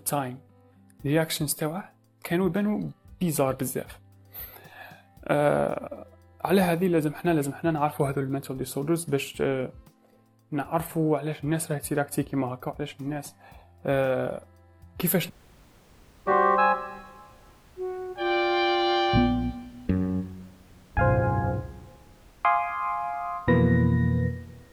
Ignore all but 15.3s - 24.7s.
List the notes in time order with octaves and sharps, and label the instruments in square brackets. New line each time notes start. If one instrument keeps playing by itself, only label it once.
[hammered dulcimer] G3 C5 [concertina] F#4 G4
[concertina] G#5 E6
[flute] F#4
[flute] F4 [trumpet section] D5 G5
[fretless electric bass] A#1 C#3 B3
F#2
[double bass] G#1 C#2 [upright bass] F#2 B2 [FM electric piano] C5 F5 G#5
[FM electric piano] F5 G#5 C6 D6 D#6
F2 B2 E3 A#3 B4 A#6